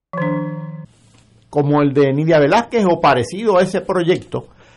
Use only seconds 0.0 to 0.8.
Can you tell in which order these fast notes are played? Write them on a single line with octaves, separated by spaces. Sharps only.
F3 D#3 D4